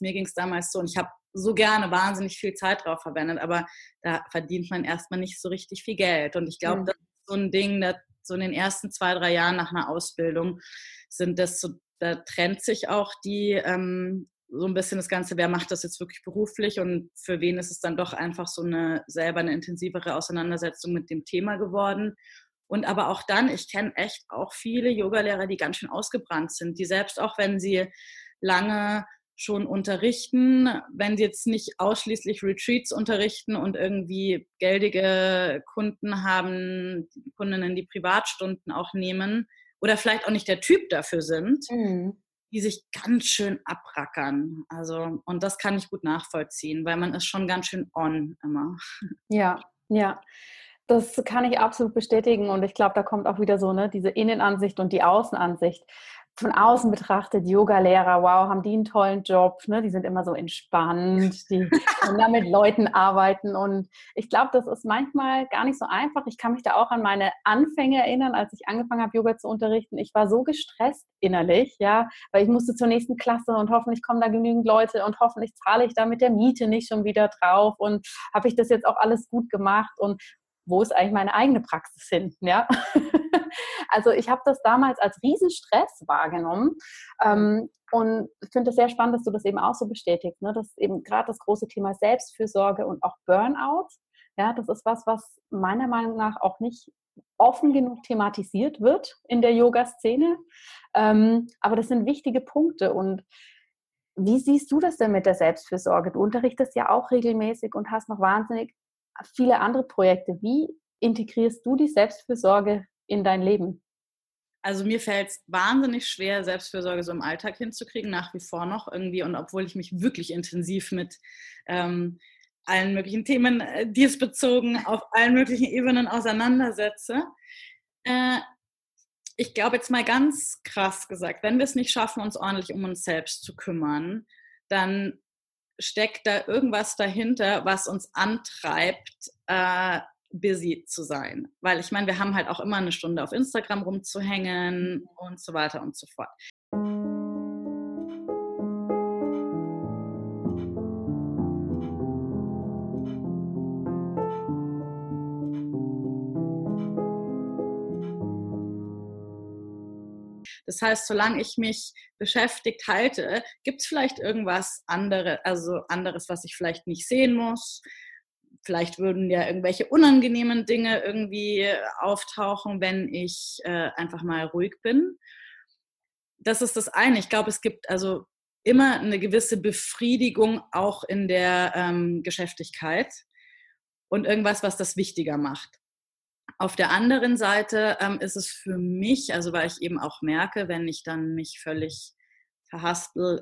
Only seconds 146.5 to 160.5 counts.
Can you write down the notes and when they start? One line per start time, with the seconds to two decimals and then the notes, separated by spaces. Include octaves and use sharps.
146.73 G#3
147.04 D4
147.35 D4
147.65 D4
147.96 E4
148.28 G#4
148.59 G#3
148.89 G#4
149.21 D4
149.52 E3
149.83 A2
150.14 A2
150.45 F2
150.77 A3
151.07 D3
151.38 F2
151.69 E2
152.00 C3
152.32 G#3
152.62 G#3
152.93 C3
153.24 F3
153.55 C3
153.86 F3
154.17 A4
154.48 D3
154.80 D4
155.11 D3
155.41 D4
155.73 C3
156.04 C3
156.35 E3
156.66 G#3
156.97 G#4
157.27 C4
157.59 G#4
157.89 F3
158.21 G#2
158.52 G#2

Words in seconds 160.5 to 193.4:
Das heißt, solange ich mich beschäftigt halte, gibt es vielleicht irgendwas anderes, also anderes, was ich vielleicht nicht sehen muss. Vielleicht würden ja irgendwelche unangenehmen Dinge irgendwie auftauchen, wenn ich äh, einfach mal ruhig bin. Das ist das eine. Ich glaube, es gibt also immer eine gewisse Befriedigung auch in der ähm, Geschäftigkeit und irgendwas, was das wichtiger macht. Auf der anderen Seite ähm, ist es für mich, also weil ich eben auch merke, wenn ich dann mich völlig verhastel